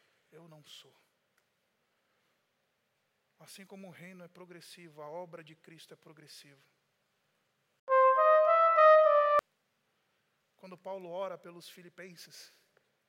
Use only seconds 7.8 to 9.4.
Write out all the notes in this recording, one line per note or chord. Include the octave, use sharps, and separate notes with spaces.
C5
D#5
E5
D#5
D5